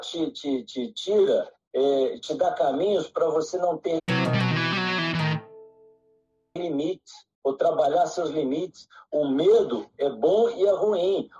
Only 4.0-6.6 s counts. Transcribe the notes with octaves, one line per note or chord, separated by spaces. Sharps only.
C3 E3 F#3
B2 D#3
G3
B2 F#3
D#3
E3
G3
F#3
E3
E3
A2 D#3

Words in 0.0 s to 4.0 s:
te, te, te tira é, te dá caminhos para você não ter